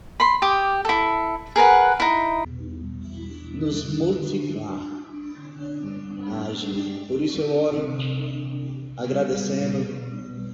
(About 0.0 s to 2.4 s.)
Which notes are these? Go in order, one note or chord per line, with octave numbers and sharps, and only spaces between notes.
B5 C6
G4 D6 D#6
E4 A4
G#4 A#4 B4 F#5
D#4 E4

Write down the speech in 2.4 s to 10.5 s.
nos motivar a agir. Por isso eu oro agradecendo